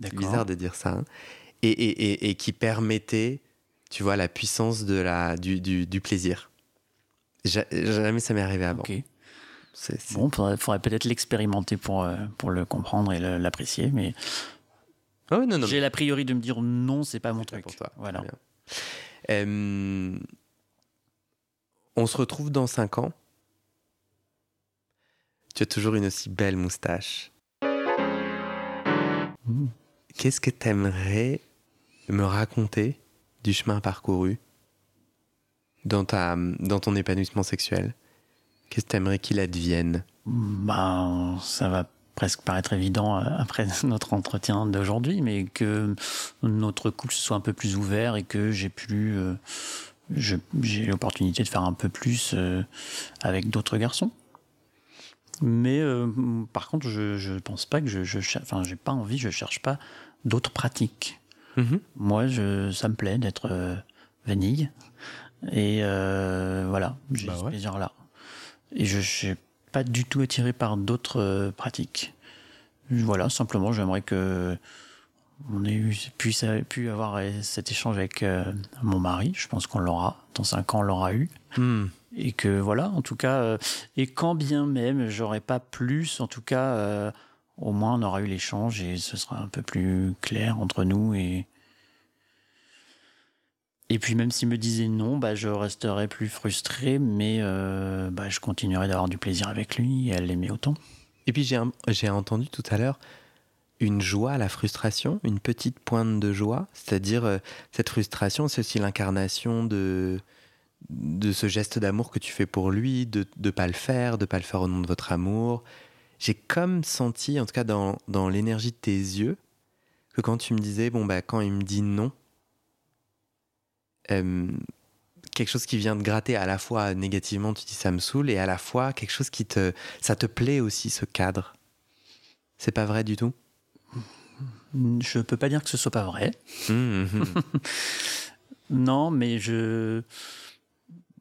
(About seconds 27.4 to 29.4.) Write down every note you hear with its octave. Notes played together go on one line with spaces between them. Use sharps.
C#4 G#4 B4 D5
F4 G#4 B4 C#5 A5
F2 G#3 C#4 C5
G#2 D3 E3 F#3 D4